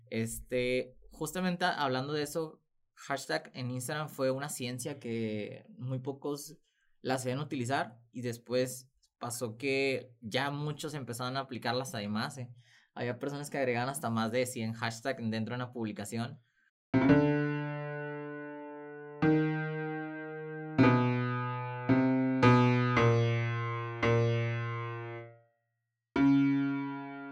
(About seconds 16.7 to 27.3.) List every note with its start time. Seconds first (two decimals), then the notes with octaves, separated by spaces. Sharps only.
16.94 C3
17.01 C#3
17.09 D3
19.22 D#3
20.78 C3
20.83 B2
21.89 C3
22.43 B2
22.96 A#2
24.03 A#2
26.16 C#3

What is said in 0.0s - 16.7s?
Este, justamente hablando de eso, hashtag en Instagram fue una ciencia que muy pocos la sabían utilizar y después pasó que ya muchos empezaron a aplicarlas además. ¿eh? Había personas que agregaban hasta más de 100 hashtags dentro de una publicación.